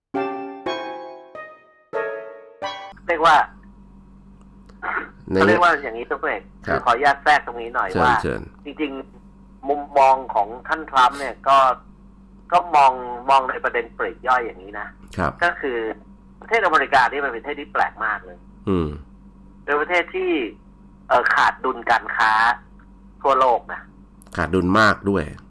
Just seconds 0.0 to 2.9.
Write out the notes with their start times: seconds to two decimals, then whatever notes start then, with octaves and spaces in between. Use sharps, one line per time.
0.14 C#4 G4 F5 G5 A5
0.66 E4 F#4 C5 G5 G#5 C#6
1.35 D#5
1.93 A4 A#4 C#5 D#5 E5
2.62 D5 G5 B5 C#6